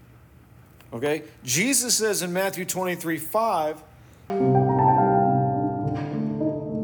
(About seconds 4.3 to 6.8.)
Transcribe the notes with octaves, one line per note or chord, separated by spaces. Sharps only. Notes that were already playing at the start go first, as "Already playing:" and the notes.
Already playing: G3 F5
C3
G5
C3 A#5
A5
G5
G3 F5
C3
D4
D3
A3
D#4
A3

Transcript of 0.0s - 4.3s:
Okay? Jesus says in Matthew 23 5,